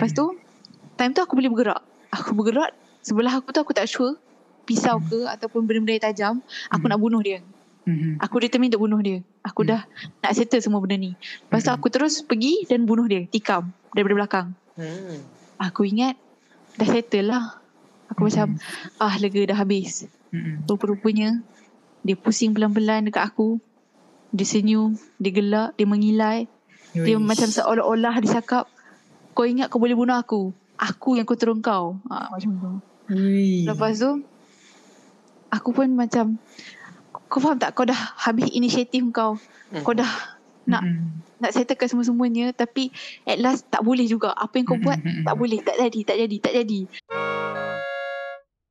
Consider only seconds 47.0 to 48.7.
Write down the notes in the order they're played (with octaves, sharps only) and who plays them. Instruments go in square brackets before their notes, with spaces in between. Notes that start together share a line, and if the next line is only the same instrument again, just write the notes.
[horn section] G#2 D#3 A#4 C#5
C#5 F5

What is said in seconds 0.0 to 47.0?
Lepas tu, time tu aku boleh bergerak. Aku bergerak. Sebelah aku tu aku tak sure. Pisau ke ataupun benda-benda yang tajam. Aku mm-hmm. nak bunuh dia. Mm-hmm. Aku determine untuk bunuh dia. Aku mm-hmm. dah nak settle semua benda ni. Lepas tu mm-hmm. aku terus pergi dan bunuh dia. Tikam daripada belakang. Mm. Aku ingat dah settle lah. Aku mm-hmm. macam ah lega dah habis. Mm-hmm. Rupa-rupanya dia pusing pelan-pelan dekat aku. Dia senyum, dia gelak, dia mengilai. Yoish. Dia macam seolah-olah dia cakap kau ingat kau boleh bunuh aku. Aku yang kau turun kau. Ha, macam tu. Yoish. Lepas tu aku pun macam kau faham tak kau dah habis inisiatif kau. Mm. Kau dah nak mm-hmm nak settlekan semua-semuanya tapi at last tak boleh juga. Apa yang kau buat tak boleh. Tak jadi tak jadi tak jadi.